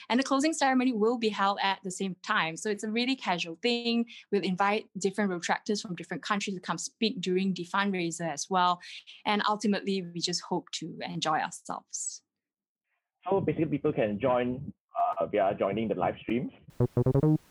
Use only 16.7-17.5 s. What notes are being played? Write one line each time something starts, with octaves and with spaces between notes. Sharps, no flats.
B2
B2
C3
C#3
D#3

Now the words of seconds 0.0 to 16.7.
And the closing ceremony will be held at the same time, so it's a really casual thing. We'll invite different Rotaractors from different countries to come speak during the fundraiser as well. And ultimately, we just hope to enjoy ourselves. So basically, people can join uh, via joining the live streams